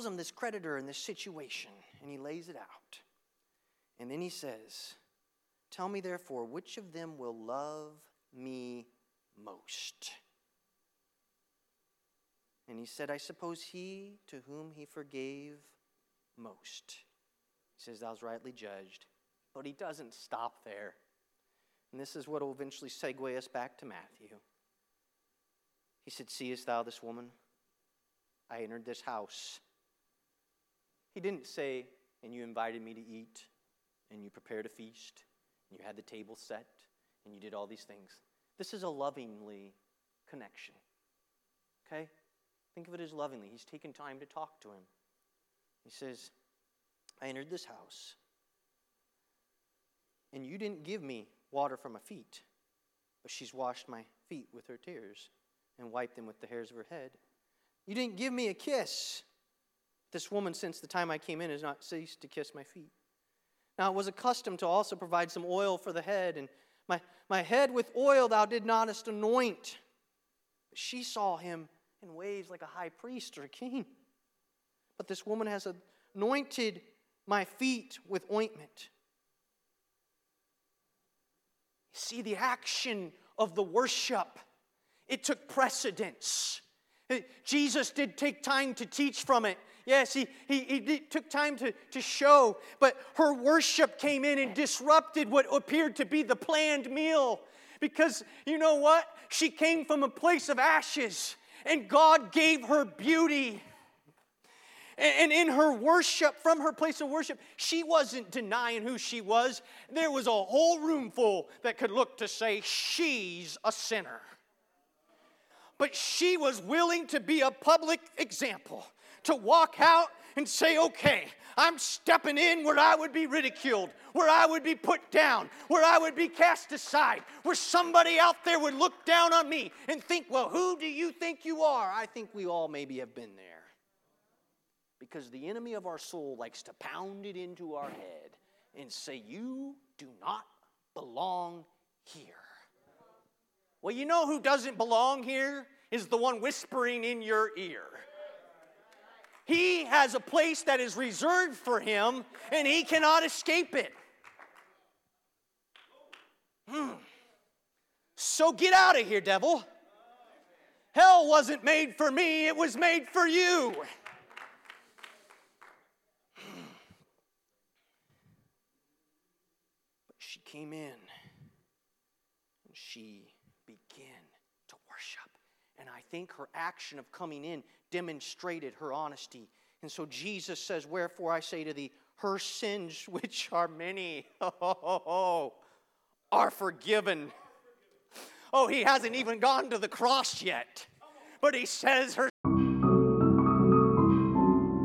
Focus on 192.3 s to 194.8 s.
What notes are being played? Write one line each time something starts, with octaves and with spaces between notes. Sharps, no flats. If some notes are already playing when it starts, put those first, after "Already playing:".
C2 C#6
C3 F#3 A3 D#6
C2 E6
C#6
D#6
C3 F#3 A3
D#6
C2 C6
C3 F#3 C#4 A5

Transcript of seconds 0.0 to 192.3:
him this creditor and this situation and he lays it out. And then he says, Tell me therefore, which of them will love me most? And he said, I suppose he to whom he forgave most. He says, Thou's rightly judged. But he doesn't stop there. And this is what will eventually segue us back to Matthew. He said, Seest thou this woman? I entered this house. He didn't say, And you invited me to eat, and you prepared a feast, and you had the table set, and you did all these things. This is a lovingly connection. Okay? Think of it as lovingly. He's taken time to talk to him. He says, I entered this house, and you didn't give me water from my feet, but she's washed my feet with her tears and wiped them with the hairs of her head. You didn't give me a kiss. This woman, since the time I came in, has not ceased to kiss my feet. Now it was accustomed to also provide some oil for the head, and my, my head with oil thou did anoint. She saw him in ways like a high priest or a king. But this woman has anointed my feet with ointment. See the action of the worship, it took precedence. Jesus did take time to teach from it. Yes, he, he, he did, took time to, to show, but her worship came in and disrupted what appeared to be the planned meal. Because you know what? She came from a place of ashes, and God gave her beauty. And in her worship, from her place of worship, she wasn't denying who she was. There was a whole room full that could look to say, She's a sinner. But she was willing to be a public example, to walk out and say, Okay, I'm stepping in where I would be ridiculed, where I would be put down, where I would be cast aside, where somebody out there would look down on me and think, Well, who do you think you are? I think we all maybe have been there because the enemy of our soul likes to pound it into our head and say, You do not belong here. Well, you know who doesn't belong here? Is the one whispering in your ear. He has a place that is reserved for him and he cannot escape it. Hmm. So get out of here, devil. Hell wasn't made for me, it was made for you. she came in and she began to worship. And I think her action of coming in demonstrated her honesty. And so Jesus says, Wherefore I say to thee, her sins, which are many, oh, are forgiven. Oh, he hasn't even gone to the cross yet. But he says her